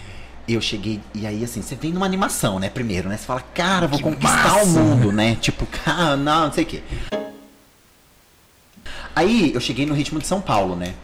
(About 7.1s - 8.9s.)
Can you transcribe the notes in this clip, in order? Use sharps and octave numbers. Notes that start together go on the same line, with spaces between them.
G#3 C#4 D#4 G#4 A4 D#5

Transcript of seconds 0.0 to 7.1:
eu cheguei, e aí assim, você vem numa animação, né? Primeiro, né? Você fala, cara, vou conquistar o mundo, né? Tipo, cara, não, não sei o quê.